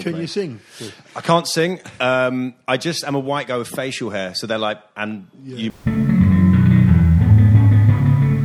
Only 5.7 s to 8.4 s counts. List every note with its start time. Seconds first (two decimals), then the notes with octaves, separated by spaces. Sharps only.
5.86 C#3 A3
6.09 F#3
6.20 F#2 F#3
6.31 E3
6.53 B2 D#3
6.65 E3
6.70 D#3
6.87 E2 E3
7.20 G#2 B3
7.38 B3
7.54 G#2 C#4
7.71 B3
7.88 C#3 B3
8.05 B3
8.22 A3